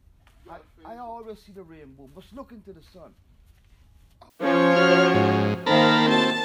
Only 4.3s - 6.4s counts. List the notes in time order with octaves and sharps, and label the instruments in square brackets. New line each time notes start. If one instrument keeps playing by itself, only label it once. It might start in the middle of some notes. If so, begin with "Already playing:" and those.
[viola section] F3 C#5 [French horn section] C#4
[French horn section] C#4 F#4 [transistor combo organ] F6
[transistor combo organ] G#2
[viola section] D#3 A#3 F5 [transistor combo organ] A#4 A5 B5 [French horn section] C5
[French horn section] A2 C3 F#4 [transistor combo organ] C4 [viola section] A5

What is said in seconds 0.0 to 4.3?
I, I always see the rainbow, but look into the sun. I